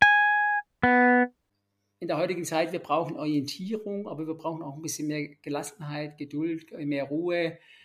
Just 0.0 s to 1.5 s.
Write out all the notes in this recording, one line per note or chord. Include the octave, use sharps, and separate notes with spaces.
G#5
B3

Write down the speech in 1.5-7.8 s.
in der heutigen Zeit, wir brauchen Orientierung, aber wir brauchen auch ein bisschen mehr Gelassenheit, Geduld, mehr Ruhe,